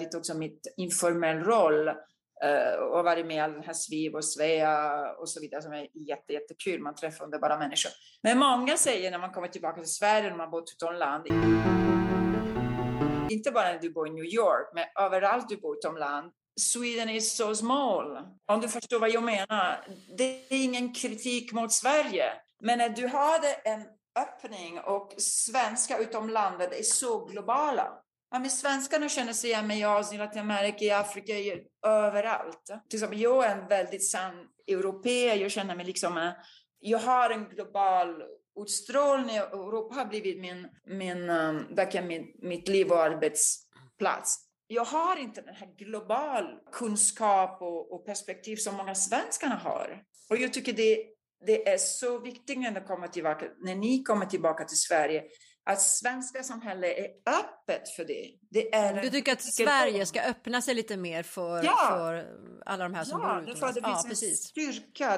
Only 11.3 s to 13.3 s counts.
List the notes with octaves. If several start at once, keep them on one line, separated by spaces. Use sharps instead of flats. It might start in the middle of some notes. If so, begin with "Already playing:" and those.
Already playing: A2 E3
A2
F#3
F#3
F#3
A3
B2
B2
D3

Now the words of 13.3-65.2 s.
inte bara när du bor i New York, men överallt du bor utomlands, Sweden is so small. Om du förstår vad jag menar. Det är ingen kritik mot Sverige. Men när du hade en öppning och svenska utomlandet är så globala. Ja, men svenskarna känner sig hemma i Asien, Latinamerika, i Afrika, överallt. Till exempel, jag är en väldigt sann europé. Jag känner mig liksom... Eh, jag har en global utstrålning. Europa har blivit min, min, um, min, mitt liv och arbetsplats jag har inte den här global kunskap och, och, perspektiv som många svenskarna har. Och jag tycker det, det är så viktigt när, kommer tillbaka, när ni kommer tillbaka till Sverige att svenska samhället är öppet för det. det är du tycker att Sverige ska öppna sig lite mer för, ja. för alla de här som ja, bor utomlands? Ja, det finns ja, precis. en styrka.